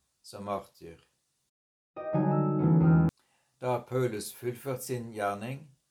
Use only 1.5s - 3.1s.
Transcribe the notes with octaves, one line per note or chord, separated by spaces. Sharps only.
G4 D#5
D3 F#3 G3 D#4 F#4 G#5
E6
E3 F#3 A3 B3 C#4
E2 G#3 G5 F6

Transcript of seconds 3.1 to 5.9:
Da har Paulus fullført sin gjerning,